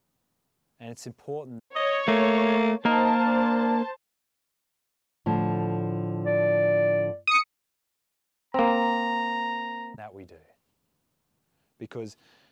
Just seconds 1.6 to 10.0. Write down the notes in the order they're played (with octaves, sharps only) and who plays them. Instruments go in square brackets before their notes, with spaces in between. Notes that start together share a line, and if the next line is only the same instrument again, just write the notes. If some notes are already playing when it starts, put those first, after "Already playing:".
[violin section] C#5 [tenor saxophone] D#5
[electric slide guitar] A3 [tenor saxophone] A#3
[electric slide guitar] A#3 A#4 [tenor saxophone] D#4 [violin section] C5 A5
[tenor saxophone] D4
[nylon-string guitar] A2 D3 F3
[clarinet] D5
[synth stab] D#6 C#7
[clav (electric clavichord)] A#3 C4 [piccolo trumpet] A#5